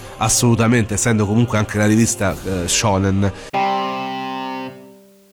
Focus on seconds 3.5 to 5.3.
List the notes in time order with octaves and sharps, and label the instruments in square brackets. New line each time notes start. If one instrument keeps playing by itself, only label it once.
[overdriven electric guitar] C3 [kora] G3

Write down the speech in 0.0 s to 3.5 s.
Assolutamente, essendo comunque anche la rivista eh, Shonen.